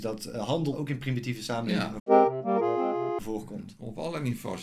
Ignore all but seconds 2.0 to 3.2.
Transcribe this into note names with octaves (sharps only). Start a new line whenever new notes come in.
G#3 C4 G4 A#4
C3
G3 A#3
A#4
A#2 F4 G#4
G#3 C4
C3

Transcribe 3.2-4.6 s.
voorkomt. Op allerlei niveaus.